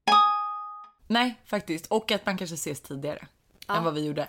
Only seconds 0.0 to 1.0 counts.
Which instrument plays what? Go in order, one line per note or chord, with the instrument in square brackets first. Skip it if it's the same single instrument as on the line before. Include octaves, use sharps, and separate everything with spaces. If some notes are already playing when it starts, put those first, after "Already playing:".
[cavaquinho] G#5 D#6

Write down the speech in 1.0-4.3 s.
Nej, faktiskt. Och att man kanske ses tidigare. Än vad vi gjorde.